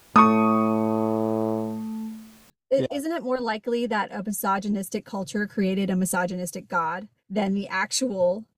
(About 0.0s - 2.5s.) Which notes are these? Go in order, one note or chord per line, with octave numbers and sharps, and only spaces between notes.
A2 A3 C#6 D#6